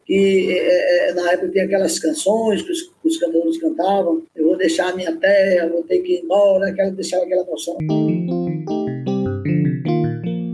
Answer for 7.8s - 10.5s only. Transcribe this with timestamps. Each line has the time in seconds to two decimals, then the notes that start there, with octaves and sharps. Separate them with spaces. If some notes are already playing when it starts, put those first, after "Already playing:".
Already playing: D#3
7.89 A3 D#4 G4
8.08 F3
8.28 C4 F4
8.47 D#3
8.67 A3 D#4 G4
8.87 C3
9.06 G3 C4 G4
9.26 G2
9.45 D3 F3
9.65 C3
9.85 D#3 A#3 F4
10.04 A#2
10.24 F3 A#3